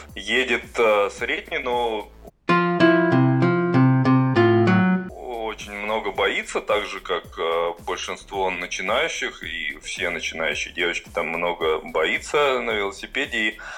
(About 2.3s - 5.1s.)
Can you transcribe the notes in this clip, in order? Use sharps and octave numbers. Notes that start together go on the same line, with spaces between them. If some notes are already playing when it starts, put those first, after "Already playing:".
F3 F4
F3 E4
C3
F3
C3
C3
A2 F4
F#3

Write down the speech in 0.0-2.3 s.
Едет э, средний, но